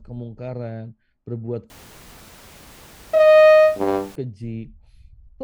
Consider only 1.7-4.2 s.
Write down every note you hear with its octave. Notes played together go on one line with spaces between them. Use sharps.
D#5
G2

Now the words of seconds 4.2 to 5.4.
keji, itu